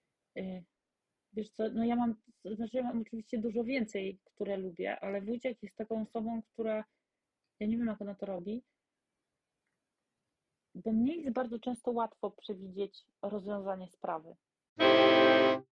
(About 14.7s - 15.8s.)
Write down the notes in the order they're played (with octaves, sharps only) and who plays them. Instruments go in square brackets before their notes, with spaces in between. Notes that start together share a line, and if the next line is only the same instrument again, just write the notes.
[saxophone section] A2 C3 C4 D#4 E4 G4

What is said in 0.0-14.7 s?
y, wiesz co, no ja mam, znaczy ja mam oczywiście dużo więcej, które lubię, ale Wójciak jest taką osobą, która Ja nie wiem, jak ona to robi, bo mnie jest bardzo często łatwo przewidzieć rozwiązanie sprawy.